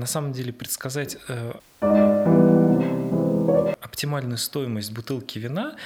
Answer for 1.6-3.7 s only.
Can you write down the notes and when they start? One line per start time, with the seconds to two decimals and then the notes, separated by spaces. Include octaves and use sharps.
1.82 G#2 D5
1.90 D#5
1.97 D5
2.26 E3 G3 B3
2.68 C3
3.12 E3 G#3 C4
3.48 C#5
3.54 D5